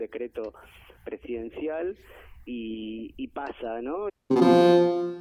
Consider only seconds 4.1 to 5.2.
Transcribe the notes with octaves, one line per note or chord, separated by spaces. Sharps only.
C3
B2
F3